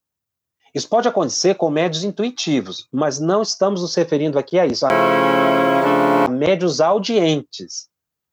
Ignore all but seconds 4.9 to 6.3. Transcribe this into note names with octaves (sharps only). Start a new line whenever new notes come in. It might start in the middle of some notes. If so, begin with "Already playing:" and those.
Already playing: C#3 F3 A3 C#4 E4
C#3 F3 A3 D4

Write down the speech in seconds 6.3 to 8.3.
médios audientes.